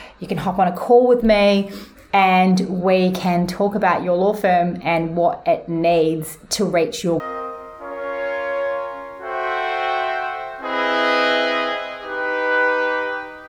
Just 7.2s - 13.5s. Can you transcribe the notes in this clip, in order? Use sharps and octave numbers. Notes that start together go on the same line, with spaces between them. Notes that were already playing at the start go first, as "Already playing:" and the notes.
Already playing: C4 F4 A#4 D#5
C#4 F4 A#4 C#5
F#4 A4 C5 E5 G5
C4 E4 G#4 B4 D#5
D#4 G4 B4